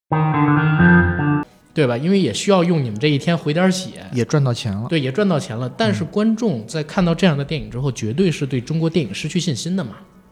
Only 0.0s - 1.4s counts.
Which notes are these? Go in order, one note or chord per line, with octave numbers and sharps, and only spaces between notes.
D#3
D3
D3
D#3
F2 F3
D3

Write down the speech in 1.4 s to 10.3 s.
对吧？因为也需要用你们这一天回点血，也赚到钱了。对，也赚到钱了。但是观众在看到这样的电影之后，绝对是对中国电影失去信心的嘛。